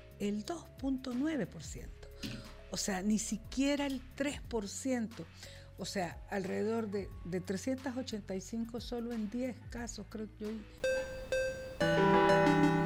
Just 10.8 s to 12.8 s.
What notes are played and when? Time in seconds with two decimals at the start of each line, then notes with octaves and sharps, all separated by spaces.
10.84 C5
11.32 C5
11.81 E3 D5
11.97 G3
12.14 E3
12.29 E3 D5
12.46 D4
12.62 D4